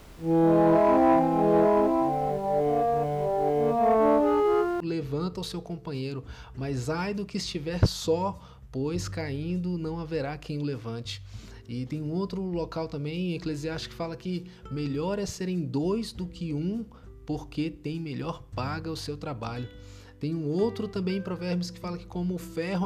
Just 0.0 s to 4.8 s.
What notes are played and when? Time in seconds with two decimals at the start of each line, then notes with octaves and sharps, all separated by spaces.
0.20 E3
0.42 G#3
0.65 E4
0.87 C4
1.09 E3
1.32 G#3
1.54 E4
1.76 C4
1.98 D3
2.21 G3
2.43 D3
2.65 A#3
2.87 D3
3.11 G3
3.33 D3
3.55 A#3
3.78 A3
3.99 D4
4.21 G#4
4.44 F4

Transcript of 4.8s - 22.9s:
levanta o seu companheiro, mas ai do que estiver só, pois caindo não haverá quem o levante. E tem um outro local também em Eclesiastes que fala que melhor é serem dois do que um, porque tem melhor paga o seu trabalho. Tem um outro também em Provérbios que fala que como o ferro